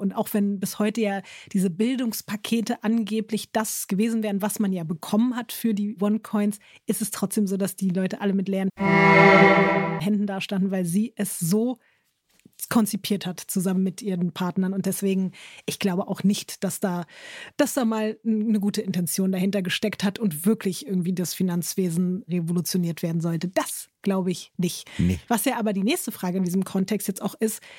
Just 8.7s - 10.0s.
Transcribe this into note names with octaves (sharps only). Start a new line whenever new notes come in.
E3 G3